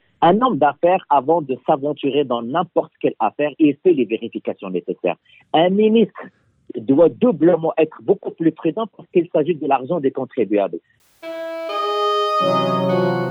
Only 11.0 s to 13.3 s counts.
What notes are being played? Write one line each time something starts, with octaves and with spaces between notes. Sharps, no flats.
E4
G#4 D#5
C3 E3 F#3 C#4
F3 F#4